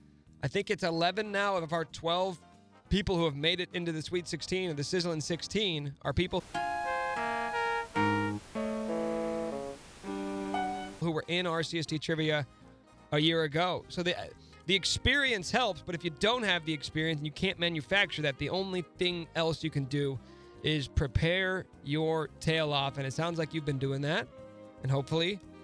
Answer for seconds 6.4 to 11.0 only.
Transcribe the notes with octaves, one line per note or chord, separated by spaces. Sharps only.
F4 G#5
C5
A#3 E5
A#4
G#2 A#4
A3 C#5 D#5
E3
C#3
G3 D4
F#5